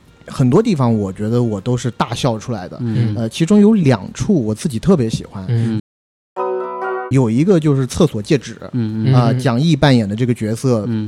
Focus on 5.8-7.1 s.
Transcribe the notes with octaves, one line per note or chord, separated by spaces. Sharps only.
F#3 B3 D#6
E5 D6
F#4 D#5 F5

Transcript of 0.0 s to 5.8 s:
很多地方我觉得我都是大笑出来的。嗯。呃，其中有两处我自己特别喜欢，嗯。